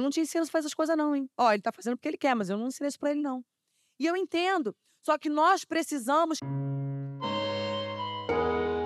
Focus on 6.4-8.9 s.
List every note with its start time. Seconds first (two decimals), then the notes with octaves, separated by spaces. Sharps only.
6.42 C#3
7.22 G#2 B4 C#5 A#5 C6
7.98 B5
8.29 E2 G#3 G#4 A#4 F#5 C#7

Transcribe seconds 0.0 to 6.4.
não te ensino a fazer essas coisas, não, hein? Ó, ele tá fazendo porque ele quer, mas eu não ensino isso para ele, não. E eu entendo. Só que nós precisamos